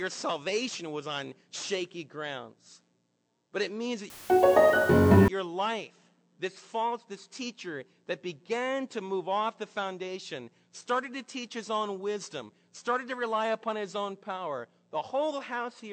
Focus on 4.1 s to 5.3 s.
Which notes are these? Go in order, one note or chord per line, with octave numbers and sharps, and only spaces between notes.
F#4
C#5
D#5
F#6
F#1
G2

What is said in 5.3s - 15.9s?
your life, this false, this teacher that began to move off the foundation, started to teach his own wisdom, started to rely upon his own power. The whole house he